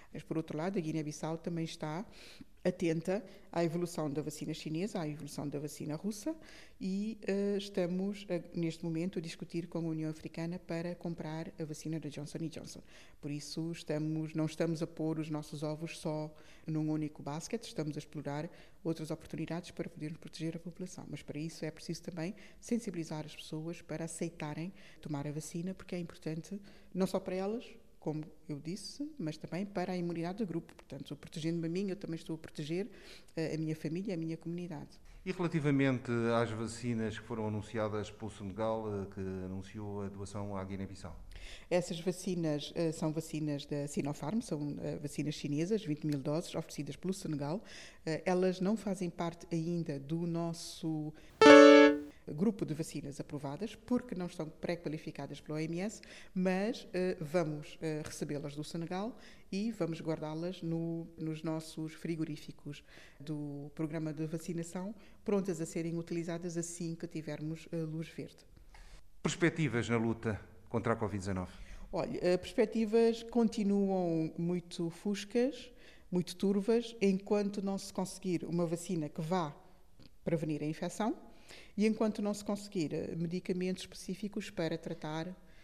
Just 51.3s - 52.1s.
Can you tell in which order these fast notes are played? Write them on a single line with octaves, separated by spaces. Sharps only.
A4 D4 C#5